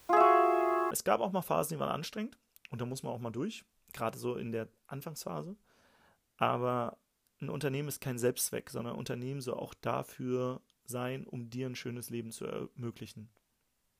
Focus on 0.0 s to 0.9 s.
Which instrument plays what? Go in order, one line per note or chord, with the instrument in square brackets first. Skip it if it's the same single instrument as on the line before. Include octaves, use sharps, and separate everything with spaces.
[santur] F4
G#4
E5
F#4